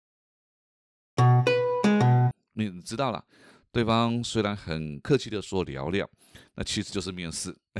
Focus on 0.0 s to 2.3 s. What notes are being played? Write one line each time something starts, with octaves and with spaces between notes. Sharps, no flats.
B2
B4
G#3
B2